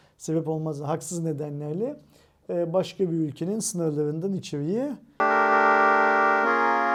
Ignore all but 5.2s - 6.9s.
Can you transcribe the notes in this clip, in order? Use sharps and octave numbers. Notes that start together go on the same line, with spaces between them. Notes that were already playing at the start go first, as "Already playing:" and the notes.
Already playing: A3 D4 G4
A#4
A#4
A#3 C#4 F4 G#4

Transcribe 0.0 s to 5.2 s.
sebep olmaz, haksız nedenlerle e, başka bir ülkenin sınırlarından içeriye